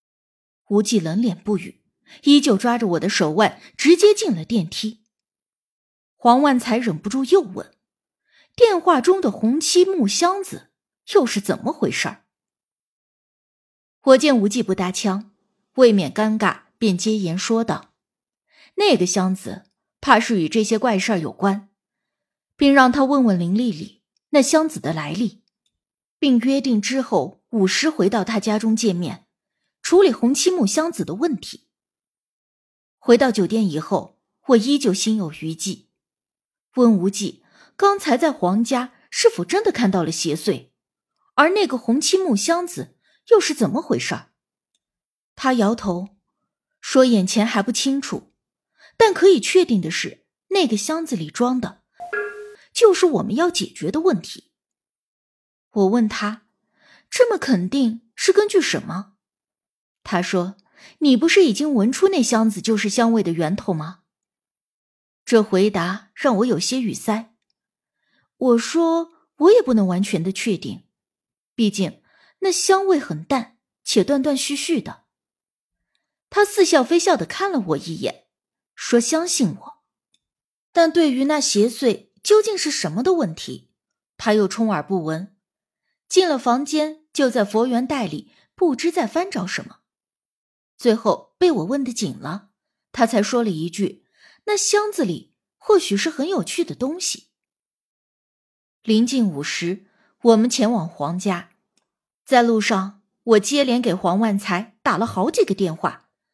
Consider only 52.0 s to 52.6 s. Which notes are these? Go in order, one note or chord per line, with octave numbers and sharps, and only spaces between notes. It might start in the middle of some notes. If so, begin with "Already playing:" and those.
Already playing: F5
G#4 F6 G#6